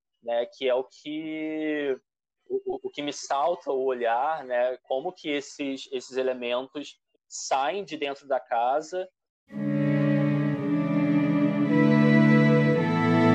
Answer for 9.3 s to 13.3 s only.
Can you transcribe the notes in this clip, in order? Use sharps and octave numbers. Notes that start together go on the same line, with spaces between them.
D3 G#3 C#4
C#3 E3 G#3 D4
D3 A3 E4 B4
A2 E3 B3 E4 A4